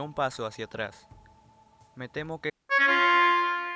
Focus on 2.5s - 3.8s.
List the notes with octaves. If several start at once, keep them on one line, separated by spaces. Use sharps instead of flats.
C#5
C#4
F4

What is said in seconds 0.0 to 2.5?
un paso hacia atrás. Me temo que